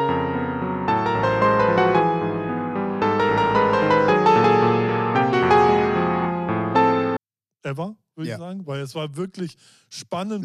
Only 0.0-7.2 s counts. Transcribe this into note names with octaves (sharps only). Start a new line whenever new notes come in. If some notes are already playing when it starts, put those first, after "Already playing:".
Already playing: C#3 A#4 A#5
F2
B3
F#3
A2 A4 A5
A#4 A#5
A1
C5 C6
G#3 C5 C6
B4 B5
F3
F#4 F#5
E3 G#4 G#5
G#2
B3
G3
G#2 A4 A5
A#4 A#5
A1
A#4 A#5
G#3 B4 B5
C5 C6
D#3
B4 B5
F#3 G#4 G#5
A4 A5
A#2
G#4 G#5
A#2
A#3
C3 G4 G5
F#4 F#5
F2
G#4 G#5
G#3
F3
F3
A2
C4 A4 A5